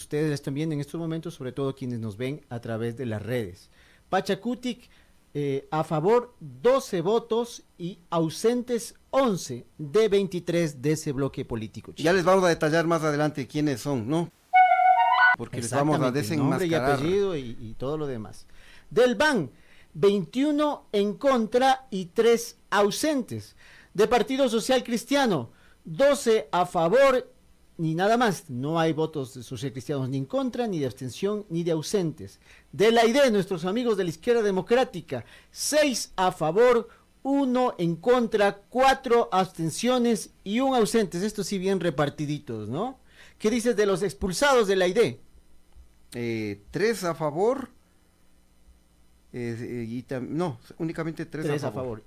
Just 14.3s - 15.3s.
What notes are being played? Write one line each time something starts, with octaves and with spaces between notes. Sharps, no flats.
F#5
F5
F#5
A#5
B5
F#6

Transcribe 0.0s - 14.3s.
Ustedes están viendo en estos momentos, sobre todo quienes nos ven a través de las redes. Pachacutic, eh, a favor 12 votos y ausentes 11 de 23 de ese bloque político. Ya les vamos a detallar más adelante quiénes son, ¿no?